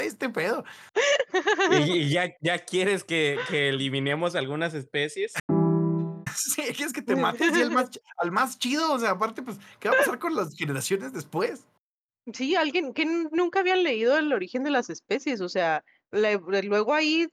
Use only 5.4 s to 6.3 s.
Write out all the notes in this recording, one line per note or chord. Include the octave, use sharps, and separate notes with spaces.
E3 G3